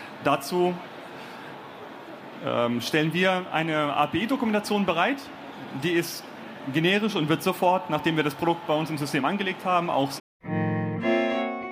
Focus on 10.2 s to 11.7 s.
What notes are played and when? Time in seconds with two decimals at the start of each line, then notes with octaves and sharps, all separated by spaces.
10.43 A2 D#3 F3
11.00 A#3 C4 F4 C#5 E5
11.35 F#4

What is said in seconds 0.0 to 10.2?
Dazu ähm, stellen wir eine API-Dokumentation bereit. Die ist generisch und wird sofort, nachdem wir das Produkt bei uns im System angelegt haben, auch,